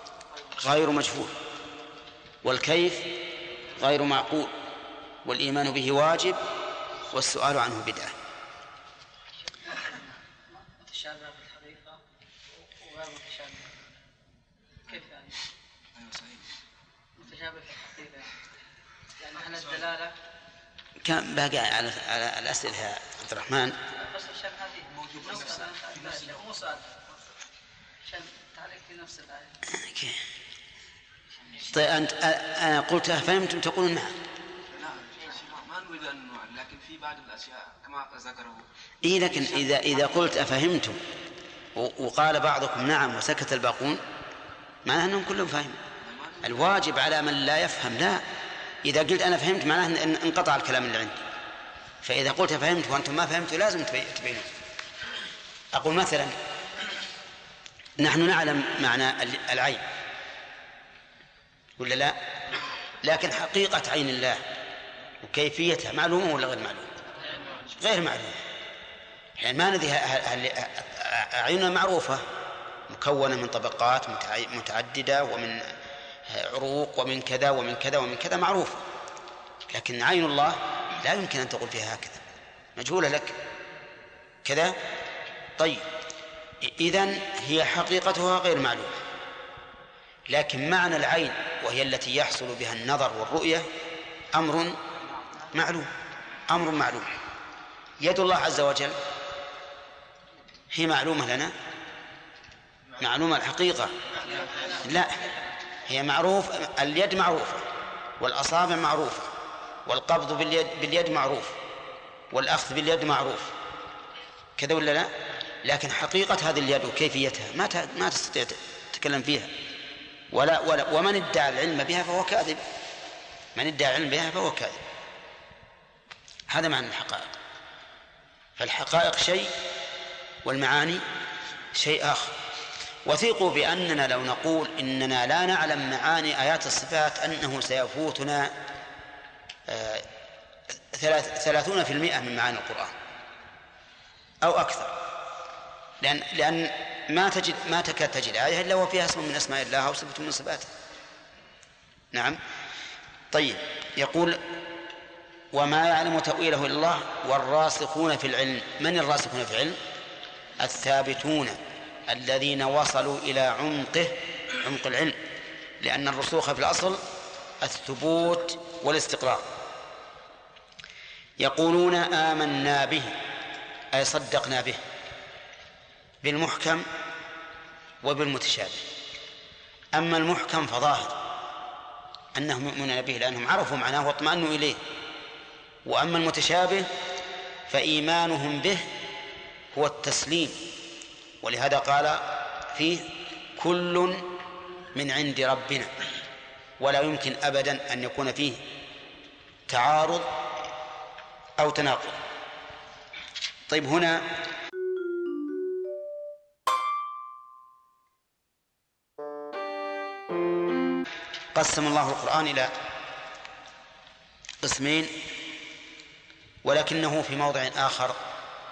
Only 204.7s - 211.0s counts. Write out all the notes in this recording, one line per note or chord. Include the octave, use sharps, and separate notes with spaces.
F#4
F4
D4
F#4
D5
C6 D6
D3
D4 G4
A2 F3
C4